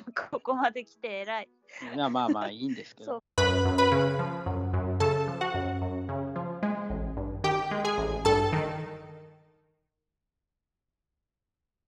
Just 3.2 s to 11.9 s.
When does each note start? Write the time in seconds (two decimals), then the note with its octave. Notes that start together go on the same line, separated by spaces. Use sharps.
3.38 F#2 B4 B5
3.65 F#2
3.78 B4 B5
3.92 C#3
4.19 F3
4.46 F#2
4.73 F#2
5.00 C#3 A4 A5
5.28 F3
5.41 F#4 F#5
5.54 F#2
5.82 F#2
6.09 C#3
6.36 F3
6.63 G#3
6.90 A1
7.17 G2
7.44 D#3 G4 G5
7.71 G#3
7.84 G#4 G#5
7.98 A1
8.25 G2 A4 A5
8.53 D#3